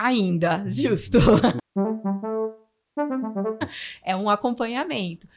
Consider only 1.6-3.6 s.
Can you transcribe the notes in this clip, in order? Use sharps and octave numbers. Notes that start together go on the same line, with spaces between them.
G3
A3
G3
A3
D4
C4
A3
G3
A3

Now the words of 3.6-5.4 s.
é um acompanhamento.